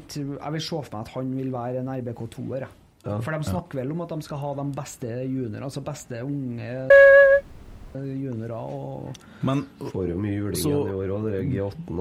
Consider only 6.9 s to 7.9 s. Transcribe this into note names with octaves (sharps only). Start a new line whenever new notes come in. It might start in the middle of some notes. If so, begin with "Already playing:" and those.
Already playing: C#5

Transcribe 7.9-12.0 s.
juniorer. Og Men Får jo mye juling i år òg, dere G18.